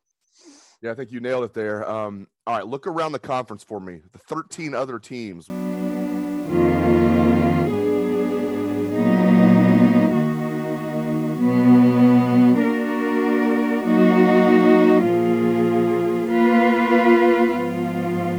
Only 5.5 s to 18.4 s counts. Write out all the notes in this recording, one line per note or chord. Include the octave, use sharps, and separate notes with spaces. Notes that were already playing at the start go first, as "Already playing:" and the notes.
Already playing: F#3 B3 D4
F2 D#3 A#3 F4
G#2 F#3 B3 D4 G#4
A#2 F#3 B3 D#4
D#3 A#3 D#4 F#4
B2 F#3 B3
A#3 D4 F#4 A#4 D5
F#3 A#3 D#4 F#4
A#2 F3 A#3 F4 G#4
A#3 F4 B4
G#2 F3 B3 F4